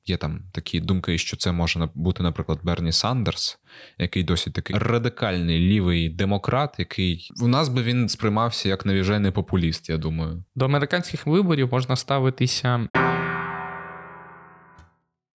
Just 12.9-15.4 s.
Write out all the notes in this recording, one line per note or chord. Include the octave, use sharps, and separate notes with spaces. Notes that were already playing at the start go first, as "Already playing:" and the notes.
B1 E2 C3